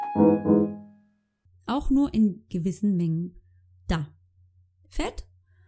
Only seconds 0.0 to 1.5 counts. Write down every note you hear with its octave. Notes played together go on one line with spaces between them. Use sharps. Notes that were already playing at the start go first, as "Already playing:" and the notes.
Already playing: G#5
G#2 E3 G#3 B3
G#2 E3 G#3 B3